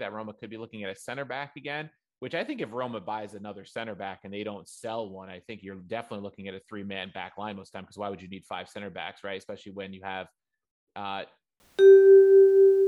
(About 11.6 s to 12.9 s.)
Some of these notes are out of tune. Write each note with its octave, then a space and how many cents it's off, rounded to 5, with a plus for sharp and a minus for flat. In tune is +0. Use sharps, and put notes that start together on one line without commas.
G4 -15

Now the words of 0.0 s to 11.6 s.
That Roma could be looking at a center back again, which I think if Roma buys another center back and they don't sell one, I think you're definitely looking at a three man back line most time because why would you need five center backs, right? Especially when you have uh,